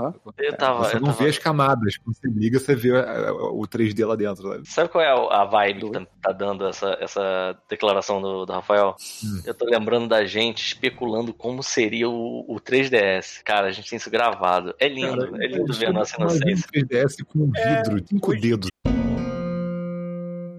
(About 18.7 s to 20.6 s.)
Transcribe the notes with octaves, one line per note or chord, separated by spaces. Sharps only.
F1 A#3 B3
F3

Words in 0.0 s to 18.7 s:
Aham. Eu tava. Você eu não vê as camadas, quando você liga, você vê é, o 3D lá dentro. Sabe? Sabe qual é a vibe que tá, tá dando essa, essa declaração do, do Rafael? Hum. Eu tô lembrando da gente especulando como seria o, o 3DS. Cara, a gente tem isso gravado. É lindo, é lindo ver a nossa inocência. um 3DS com um vidro, cinco Hoje dedos.